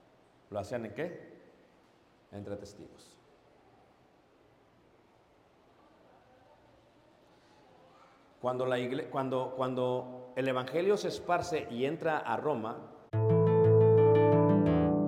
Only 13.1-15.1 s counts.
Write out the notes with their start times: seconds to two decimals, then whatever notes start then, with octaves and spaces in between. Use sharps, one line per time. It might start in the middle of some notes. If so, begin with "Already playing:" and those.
13.13 A2
13.29 E3
13.47 A3
13.64 A2
13.80 A3
13.97 D4
14.15 D4
14.32 E3
14.49 G3
14.66 E2